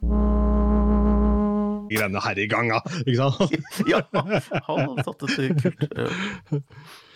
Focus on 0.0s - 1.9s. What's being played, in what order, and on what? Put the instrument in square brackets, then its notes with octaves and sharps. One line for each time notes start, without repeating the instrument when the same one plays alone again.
[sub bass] A#1 [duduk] G#3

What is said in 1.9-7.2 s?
greiene her i gang! Ikke sant? Ja, han hadde tatt det så kult.